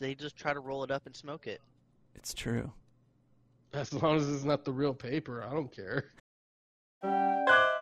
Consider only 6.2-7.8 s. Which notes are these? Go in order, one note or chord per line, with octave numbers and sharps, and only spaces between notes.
G3 C#4 D5 F#5 G5
C5 D#5 E5 D6 F#6 G#6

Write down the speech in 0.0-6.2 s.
They just try to roll it up and smoke it. It's true. As long as it's not the real paper, I don't care.